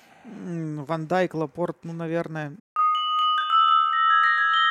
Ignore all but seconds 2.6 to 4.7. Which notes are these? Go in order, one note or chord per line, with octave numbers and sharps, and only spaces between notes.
D#6
F#7
F#7
G6
E6
E6
A#6
G#6
A#6
G#6
G7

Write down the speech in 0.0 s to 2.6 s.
Ван Дайк, Лапорт, ну, наверное.